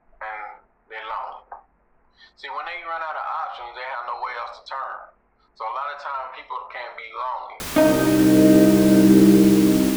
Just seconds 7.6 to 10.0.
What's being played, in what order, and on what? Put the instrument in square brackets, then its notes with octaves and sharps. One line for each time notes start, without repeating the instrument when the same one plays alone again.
[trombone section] C2 [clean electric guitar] D#4 D#5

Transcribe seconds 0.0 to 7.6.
and they're lonely. See, when they run out of options, they have nowhere else to turn. So a lot of times people can't be lonely.